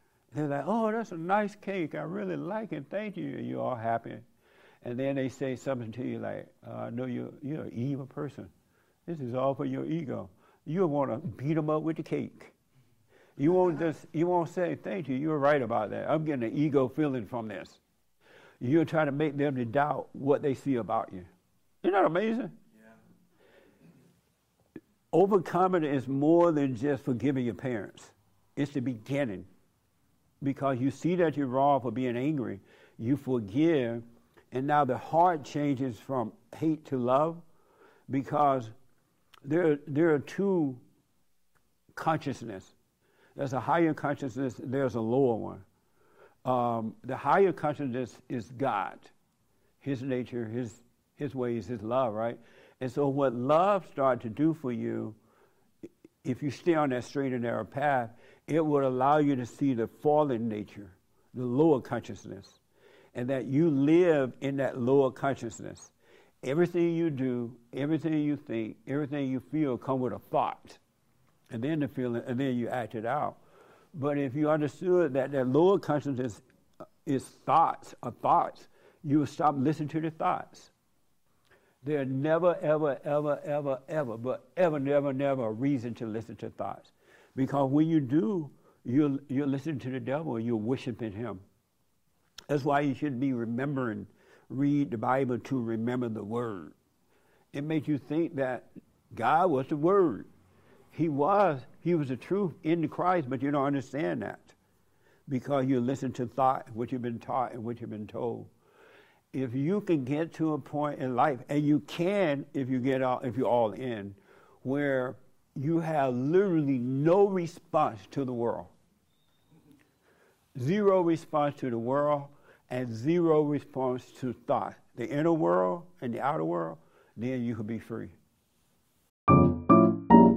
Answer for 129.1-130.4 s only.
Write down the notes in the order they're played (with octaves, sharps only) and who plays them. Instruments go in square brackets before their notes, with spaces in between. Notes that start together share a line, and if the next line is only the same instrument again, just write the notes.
[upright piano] G1 F2 C#3 D6
A2 F3 C#4 E4 D6
A#1 A#2 G3 C#4 E4 A#5